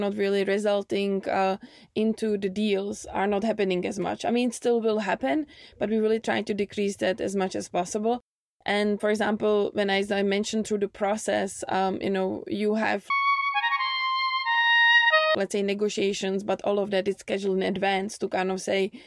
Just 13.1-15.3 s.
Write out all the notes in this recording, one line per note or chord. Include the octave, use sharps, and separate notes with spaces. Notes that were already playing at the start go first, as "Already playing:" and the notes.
Already playing: C#6
G#5
A#5
C#6
C6
A#5
D#5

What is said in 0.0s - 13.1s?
not really resulting uh, into the deals are not happening as much. I mean, still will happen, but we really try to decrease that as much as possible. And for example, when as I mentioned through the process, um, you know, you have,